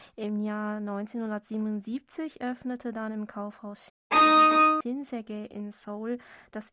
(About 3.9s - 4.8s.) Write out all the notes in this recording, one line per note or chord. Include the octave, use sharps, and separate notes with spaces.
D#4 D#6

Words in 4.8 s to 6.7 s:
Shinsegae in Seoul das